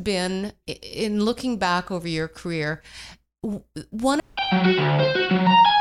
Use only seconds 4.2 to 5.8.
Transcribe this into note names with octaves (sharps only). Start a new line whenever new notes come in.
G5
F#3
F#4
D2
C5
F#4
F#3
A#5
G#5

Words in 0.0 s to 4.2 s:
been, in looking back over your career, one